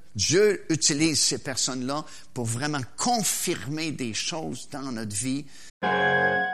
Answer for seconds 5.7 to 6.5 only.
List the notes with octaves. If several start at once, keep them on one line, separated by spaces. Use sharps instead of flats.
F#2 G#4 C5 F#5 G#6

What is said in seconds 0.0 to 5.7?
Dieu utilise ces personnes-là pour vraiment confirmer des choses dans notre vie